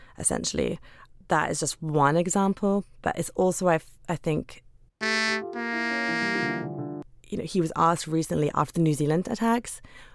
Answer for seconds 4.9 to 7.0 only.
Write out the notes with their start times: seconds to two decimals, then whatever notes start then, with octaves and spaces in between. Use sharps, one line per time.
5.01 A3 G4
5.14 A4
5.28 G4
5.41 F4
5.54 A#3 F4
5.73 E4
5.90 C#4
6.08 E3
6.21 G3
6.35 F3
6.42 D3
6.49 E3
6.62 D3
6.78 D3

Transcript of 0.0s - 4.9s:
essentially that is just one example, but it's also, I, I think,